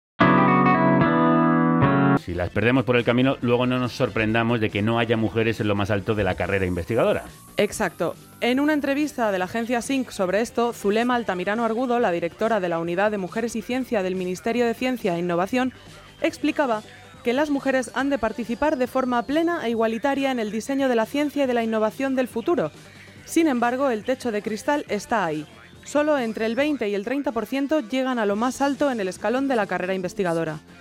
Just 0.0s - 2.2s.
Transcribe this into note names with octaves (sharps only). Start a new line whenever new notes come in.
C#3 F#3 B3 D4 E4
G4
F#4
F#4
E4
E3 B3 D4 E4
C#3 F#3 A3 C#4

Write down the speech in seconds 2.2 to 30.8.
Si las perdemos por el camino, luego no nos sorprendamos de que no haya mujeres en lo más alto de la carrera investigadora. Exacto. En una entrevista de la agencia SYNC sobre esto, Zulema Altamirano Argudo, la directora de la Unidad de Mujeres y Ciencia del Ministerio de Ciencia e Innovación, explicaba que las mujeres han de participar de forma plena e igualitaria en el diseño de la ciencia y de la innovación del futuro. Sin embargo, el techo de cristal está ahí. Solo entre el 20 y el 30% llegan a lo más alto en el escalón de la carrera investigadora.